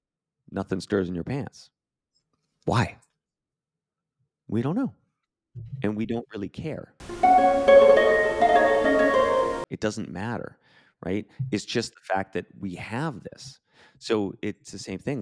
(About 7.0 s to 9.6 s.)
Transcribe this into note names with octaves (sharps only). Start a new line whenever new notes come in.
F4
C#4 F#5
C#4 C#5
C#4
A4 C#5
A4 C5
C#5
F4 D#5
F4
A4
D#4 F5
D#5
D#4 C#5
A4
C#4 D#5
C#4 C#5
A#4 C5
A#4
F4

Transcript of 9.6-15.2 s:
It doesn't matter, right? It's just the fact that we have this. So it's the same thing.